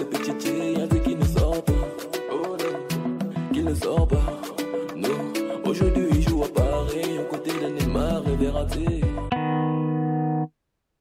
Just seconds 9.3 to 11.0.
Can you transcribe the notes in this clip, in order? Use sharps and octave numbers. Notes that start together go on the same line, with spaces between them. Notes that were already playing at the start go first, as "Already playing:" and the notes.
D#3 B3